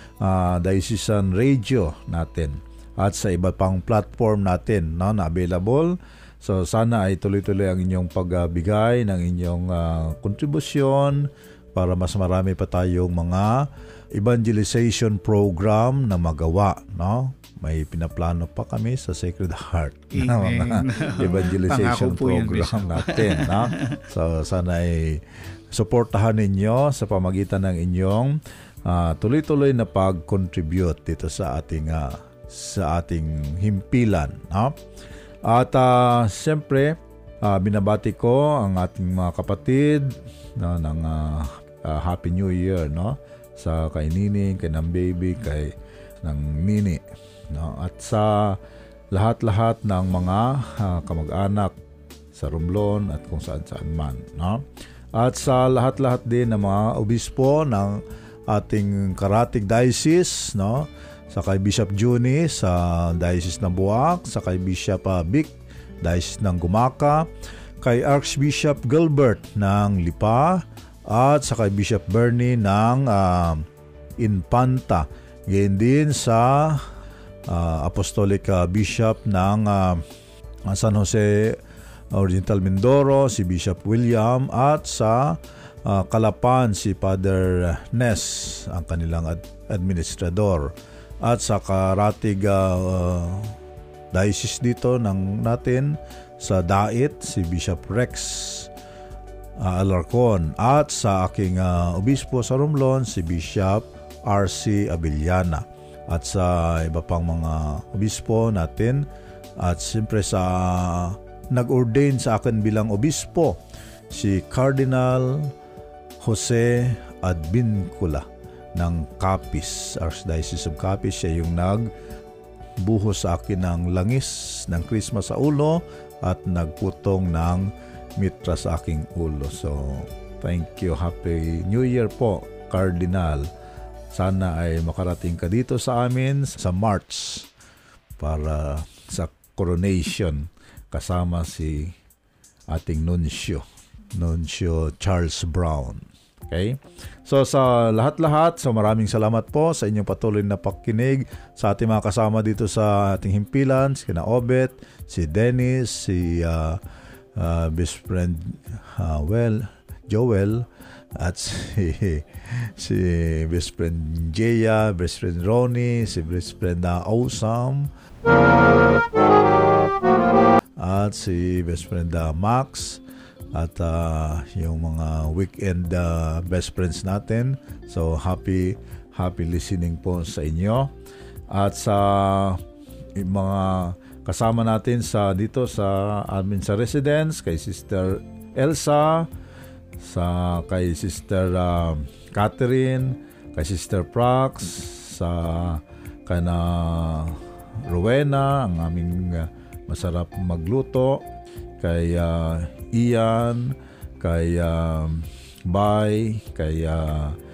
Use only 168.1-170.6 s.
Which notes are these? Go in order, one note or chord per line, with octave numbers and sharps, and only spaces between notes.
E2 C#3 F3 A#3 A#4
G#2 D#3 F#3 A4
G#4
G4
A2 F3 A#3 F#4
F4
G4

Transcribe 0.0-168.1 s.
uh, diocesan radio natin at sa iba pang platform natin no, na available So sana ay tuloy-tuloy ang inyong pagbigay ng inyong uh, kontribusyon para mas marami pa tayong mga evangelization program na magawa, no? May pinaplano pa kami sa Sacred Heart Amen. na mga evangelization program natin, no? So sana ay suportahan ninyo sa pamagitan ng inyong uh, tuloy-tuloy na pag-contribute dito sa ating uh, sa ating himpilan, no? At uh, siyempre, uh, binabati ko ang ating mga kapatid no, ng uh, uh, Happy New Year no? Sa kay Nini, kay ng baby, kay ng Nini no? At sa lahat-lahat ng mga uh, kamag-anak sa Romblon at kung saan-saan man no? At sa lahat-lahat din ng mga obispo ng ating Karatig Diocese no sa kay Bishop Juni sa Diocese ng Buwak, sa kay Bishop uh, Vic, Diocese ng Gumaka, kay Archbishop Gilbert ng Lipa, at sa kay Bishop Bernie ng uh, Infanta. Ngayon din sa uh, Apostolic uh, Bishop ng uh, San Jose Oriental Mindoro, si Bishop William, at sa uh, Kalapan si Father Ness, ang kanilang ad- administrador at sa karatig uh, diocese dito ng natin sa Dait si Bishop Rex uh, Alarcon at sa aking uh, obispo sa Romblon si Bishop RC Abiliana. at sa iba pang mga obispo natin at siyempre sa nag-ordain sa akin bilang obispo si Cardinal Jose Advincula ng Capiz, Archdiocese of Capiz. Siya yung nagbuhos sa akin ng langis ng Christmas sa ulo at nagputong ng mitra sa aking ulo. So, thank you. Happy New Year po, Cardinal. Sana ay makarating ka dito sa amin sa March para sa coronation kasama si ating nuncio, nuncio Charles Brown. Okay? So sa lahat-lahat, so maraming salamat po sa inyong patuloy na pakinig sa ating mga kasama dito sa ating himpilan, si Kina Obet, si Dennis, si uh, uh, best friend uh, well, Joel, at si, si best friend Jaya, best friend Ronnie, si best friend uh, Awesome,